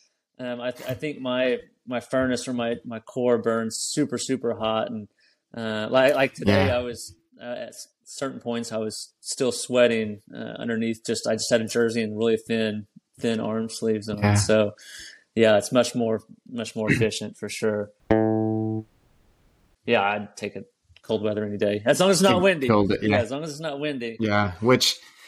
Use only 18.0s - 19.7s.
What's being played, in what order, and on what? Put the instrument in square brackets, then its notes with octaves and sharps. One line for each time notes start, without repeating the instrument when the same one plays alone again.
[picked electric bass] A2